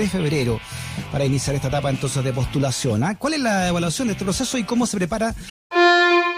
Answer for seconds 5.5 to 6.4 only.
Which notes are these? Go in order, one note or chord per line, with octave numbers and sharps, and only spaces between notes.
F4